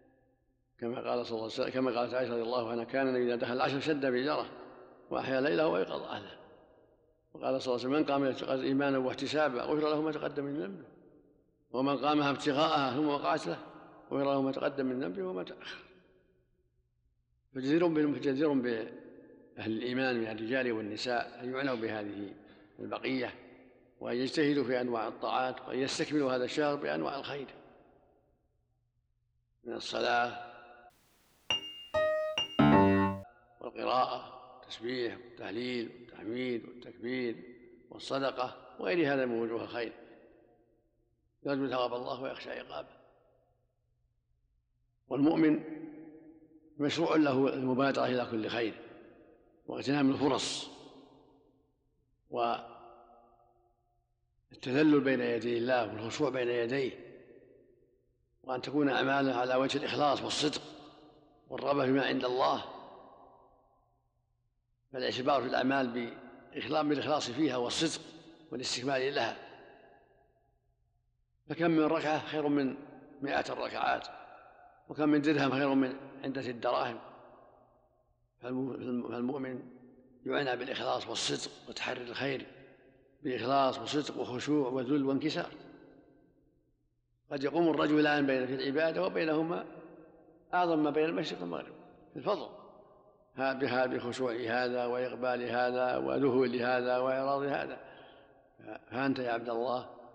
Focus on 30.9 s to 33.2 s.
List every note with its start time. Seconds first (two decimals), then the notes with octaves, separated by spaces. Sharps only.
31.50 F7
31.94 D#5
32.38 F7
32.59 D2
32.72 G2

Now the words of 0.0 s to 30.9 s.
كما قال صلى الله عليه وسلم كما قالت عائشة رضي الله عنها كان إذا دخل العشر شد بجرة وأحيا ليله وأيقظ أهله. وقال صلى الله عليه وسلم من قام إيمانا واحتسابا غفر له ما تقدم من ذنبه. ومن قامها ابتغاءها ثم وقعت له غفر له ما تقدم من ذنبه وما تأخر. فجدير جدير بأهل الإيمان من الرجال والنساء أن يعنوا بهذه البقية وأن يجتهدوا في أنواع الطاعات وأن يستكملوا هذا الشهر بأنواع الخير. من الصلاة